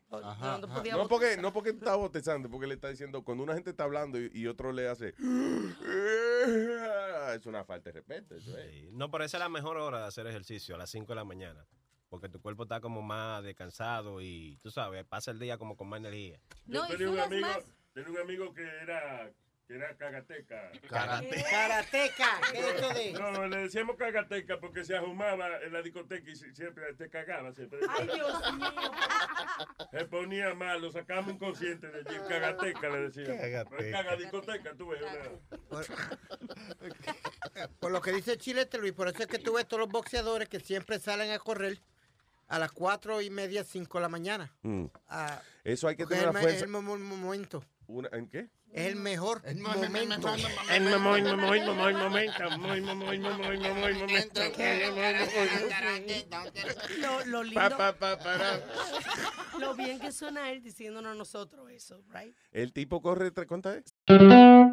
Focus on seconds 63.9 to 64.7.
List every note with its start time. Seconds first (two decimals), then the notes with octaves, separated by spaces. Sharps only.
64.10 G3
64.20 G3
64.30 B3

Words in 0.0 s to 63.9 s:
Ajá, no podía No porque, no porque estaba bostezando, porque le está diciendo, cuando una gente está hablando y, y otro le hace, es una falta de respeto. Eso es. Sí. No, pero esa es la mejor hora de hacer ejercicio, a las 5 de la mañana. Porque tu cuerpo está como más descansado y tú sabes, pasa el día como con más energía. No, y tenía un amigo, más. tenía un amigo que era, que era cagateca. Karateca, ¿qué es eso de? No, le decíamos cagateca porque se ahumaba en la discoteca y siempre te cagaba. Siempre. Ay, Dios mío. Se ponía mal, lo sacamos inconsciente de allí. Cagateca le decíamos. Cagateca. Caga discoteca, tú ves. una- Por lo que dice Chilete Luis, por eso es que tú ves todos los boxeadores que siempre salen a correr a las cuatro y media, cinco de la mañana. Mm. Ah, Eso hay que tener es una el, me- fuerza. es el mo- mo- momento. Una- ¿En qué? Es el mejor momento. El momoy, momento. Lo, lo lindo, Pa, pa, pa, para. lo bien que suena él diciéndonos a nosotros eso, right? El tipo corre, ¿cuántas es?